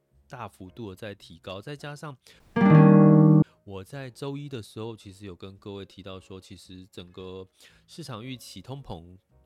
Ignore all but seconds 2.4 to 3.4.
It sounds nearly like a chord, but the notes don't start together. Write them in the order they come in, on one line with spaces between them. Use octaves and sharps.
A#3 G3 D4 D#3 C#4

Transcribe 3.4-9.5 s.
我在周一的时候，其实有跟各位提到说，其实整个市场预期通膨